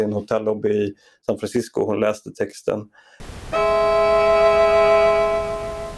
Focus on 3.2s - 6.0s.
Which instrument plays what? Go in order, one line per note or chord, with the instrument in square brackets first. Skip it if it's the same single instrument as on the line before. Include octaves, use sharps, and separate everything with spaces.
[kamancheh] G#3 E5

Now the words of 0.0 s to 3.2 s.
en hotellobby i San Francisco och hon läste texten.